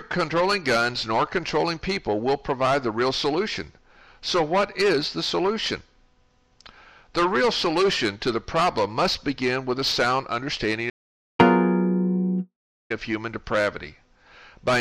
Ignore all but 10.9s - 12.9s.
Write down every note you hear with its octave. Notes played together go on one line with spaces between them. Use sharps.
F#3 B3 F4 G#4 A#4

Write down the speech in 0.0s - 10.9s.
controlling guns nor controlling people will provide the real solution. So, what is the solution? The real solution to the problem must begin with a sound understanding